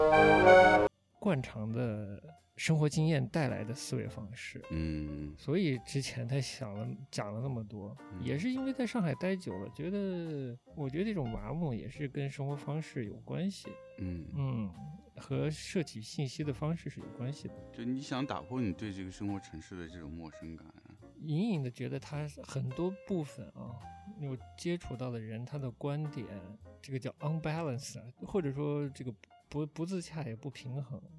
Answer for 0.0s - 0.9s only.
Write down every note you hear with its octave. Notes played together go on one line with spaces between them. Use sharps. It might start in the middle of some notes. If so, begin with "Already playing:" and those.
Already playing: D#3
G#2 G5
F#3
F#5
G#2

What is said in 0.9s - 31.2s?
惯常的生活经验带来的思维方式。嗯，所以之前他想了讲了那么多，也是因为在上海待久了，觉得我觉得这种麻木也是跟生活方式有关系。嗯嗯，和摄取信息的方式是有关系的。就你想打破你对这个生活城市的这种陌生感。隐隐的觉得他很多部分啊，我接触到的人，他的观点，这个叫 unbalance，或者说这个 不不自洽也不平衡，